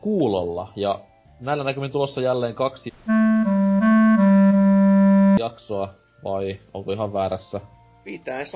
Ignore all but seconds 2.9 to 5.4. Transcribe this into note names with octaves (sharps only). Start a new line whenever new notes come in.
A3
G3
A3
G3
G3